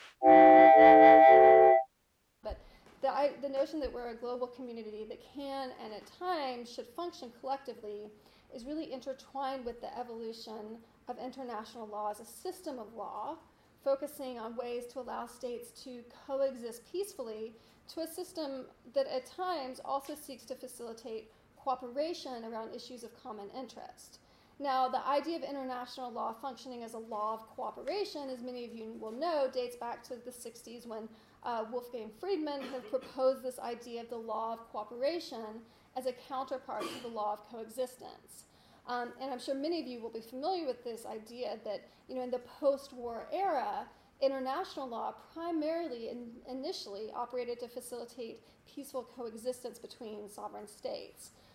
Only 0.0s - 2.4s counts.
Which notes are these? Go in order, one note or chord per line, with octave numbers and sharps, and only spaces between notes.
D#4 F#4 C5 E5 G5
D#4 A4 C5
F#4 A4 C5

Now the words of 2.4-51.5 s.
but the, I, the notion that we're a global community that can and at times should function collectively is really intertwined with the evolution of international law as a system of law, focusing on ways to allow states to coexist peacefully to a system that at times also seeks to facilitate cooperation around issues of common interest. Now, the idea of international law functioning as a law of cooperation, as many of you will know, dates back to the 60s when uh, Wolfgang Friedmann had proposed this idea of the law of cooperation as a counterpart to the law of coexistence. Um, and I'm sure many of you will be familiar with this idea that, you know, in the post-war era, international law primarily in, initially operated to facilitate peaceful coexistence between sovereign states.